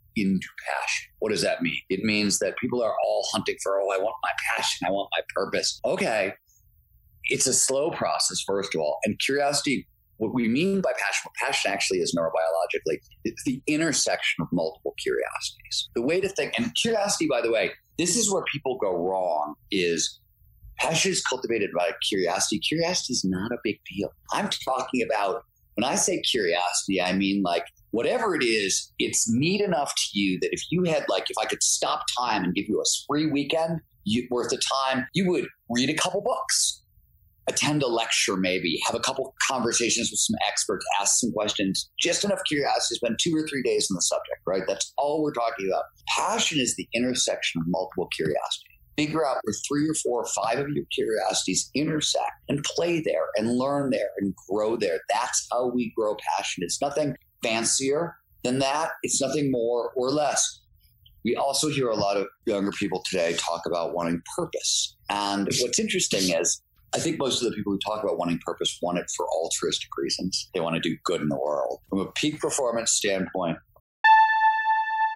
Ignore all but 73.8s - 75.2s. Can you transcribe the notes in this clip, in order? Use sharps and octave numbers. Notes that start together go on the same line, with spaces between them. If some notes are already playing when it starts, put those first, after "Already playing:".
A5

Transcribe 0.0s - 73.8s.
into passion. What does that mean? It means that people are all hunting for, oh, I want my passion. I want my purpose. Okay. It's a slow process, first of all. And curiosity what we mean by passion, passion actually is neurobiologically, it's the intersection of multiple curiosities. The way to think, and curiosity, by the way, this is where people go wrong is passion is cultivated by curiosity. Curiosity is not a big deal. I'm talking about, when I say curiosity, I mean like whatever it is, it's neat enough to you that if you had like, if I could stop time and give you a free weekend worth of time, you would read a couple books attend a lecture, maybe have a couple conversations with some experts, ask some questions, just enough curiosity, to spend two or three days on the subject, right? That's all we're talking about. Passion is the intersection of multiple curiosities. Figure out where three or four or five of your curiosities intersect and play there and learn there and grow there. That's how we grow passion. It's nothing fancier than that. It's nothing more or less. We also hear a lot of younger people today talk about wanting purpose. And what's interesting is I think most of the people who talk about wanting purpose want it for altruistic reasons. They want to do good in the world. From a peak performance standpoint,